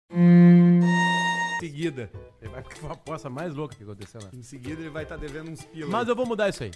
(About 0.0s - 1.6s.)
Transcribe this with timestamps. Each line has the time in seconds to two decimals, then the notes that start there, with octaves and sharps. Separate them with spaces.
0.13 F3
0.85 A#5